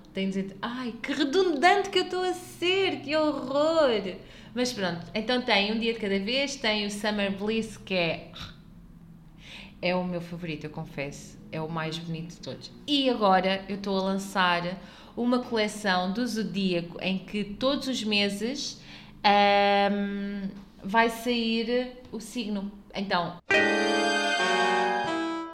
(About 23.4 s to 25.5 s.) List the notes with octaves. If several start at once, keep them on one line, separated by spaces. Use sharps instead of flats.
A2 G#3 D4 G4 D#5 F5 D#6 G6
F#3 G3 A#3 G#5
E4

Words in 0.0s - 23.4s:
tem dizer, ai, que redundante que eu estou a ser, que horror! Mas pronto, então tem um dia de cada vez, tem o Summer Bliss, que é é o meu favorito, eu confesso. É o mais bonito de todos. E agora eu estou a lançar uma coleção do Zodíaco em que todos os meses um, vai sair o signo. Então,